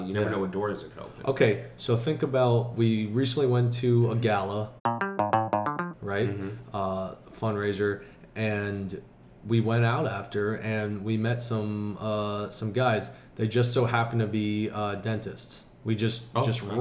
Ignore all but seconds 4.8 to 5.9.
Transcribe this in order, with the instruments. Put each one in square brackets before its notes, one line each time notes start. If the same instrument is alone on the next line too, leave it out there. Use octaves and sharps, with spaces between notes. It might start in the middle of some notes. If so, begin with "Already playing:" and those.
[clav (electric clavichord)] A#2
G3
G#2
A2
G#2
D3
F3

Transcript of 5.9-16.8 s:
right Mm-hmm. uh, fundraiser and we went out after and we met some uh, some guys they just so happened to be uh, dentists we just Oh, just absolutely.